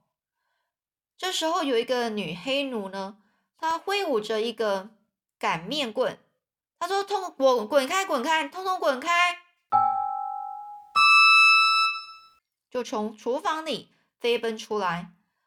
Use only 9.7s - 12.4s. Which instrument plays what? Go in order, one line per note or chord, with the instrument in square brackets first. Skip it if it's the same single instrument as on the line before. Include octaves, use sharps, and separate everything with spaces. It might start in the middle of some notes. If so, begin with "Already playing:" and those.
[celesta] G5 G#5 E6
[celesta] D6 [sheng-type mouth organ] E6